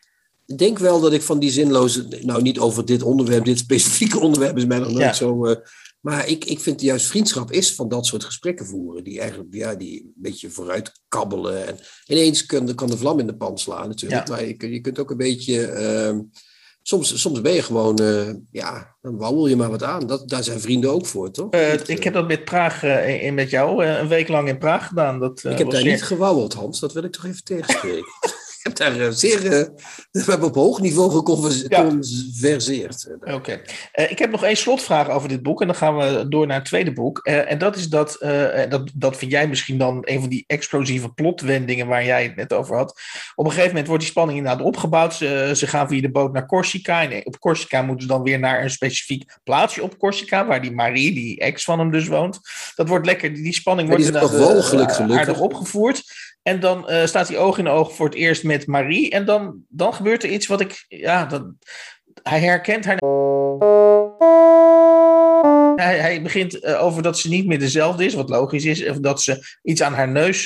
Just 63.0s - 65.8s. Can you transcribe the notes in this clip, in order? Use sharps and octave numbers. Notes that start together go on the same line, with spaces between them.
C#3
G#3
E4
D4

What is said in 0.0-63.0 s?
ik denk wel dat ik van die zinloze, nou niet over dit onderwerp, dit specifieke onderwerp is mij nog nooit zo, uh, Maar ik, ik vind juist vriendschap is van dat soort gesprekken voeren. Die eigenlijk ja, die een beetje vooruit kabbelen. En ineens kan de, kan de vlam in de pan slaan natuurlijk. Maar je, je kunt ook een beetje... ehm, soms, soms ben je gewoon... eh, ja, dan wandel je maar wat aan. Dat, daar zijn vrienden ook voor, toch? Eh, Niet, ik eh, heb dat met Praag, eh, in- met jou, een week lang in Praag gedaan. Dat, ik heb daar zeer- niet gewauweld, Hans. Dat wil ik toch even tegenspreken. heb daar eh, zeer... eh, we hebben op hoog niveau Ja. geconverseerd. Eh, Oké. Ik heb nog één slotvraag over dit boek. En dan gaan we door naar het tweede boek. En dat is dat, dat, dat vind jij misschien dan een van die explosieve plotwendingen waar jij het net over had. Op een gegeven moment wordt die spanning inderdaad opgebouwd. Ze, ze gaan via de boot naar Corsica. En op Corsica moeten ze dan weer naar een specifiek plaatsje op Corsica. Waar die Marie, die ex van hem dus woont. Dat wordt lekker. Die spanning wordt inderdaad, aardig opgevoerd. En dan eh, staat hij oog in oog voor het eerst met Marie. En dan, dan gebeurt er iets wat ik. Ja, dat, hij herkent haar.